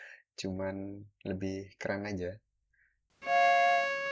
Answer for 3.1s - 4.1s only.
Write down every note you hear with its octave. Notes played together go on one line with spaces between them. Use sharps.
C#5 F5